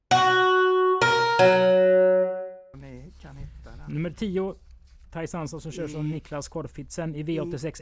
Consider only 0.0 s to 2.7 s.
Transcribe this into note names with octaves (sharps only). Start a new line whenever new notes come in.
F#4
A#4
F#3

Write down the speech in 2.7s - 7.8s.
ni kan hitta den. nummer 10, Taisansa som kör som Niklas Korfitsen i V86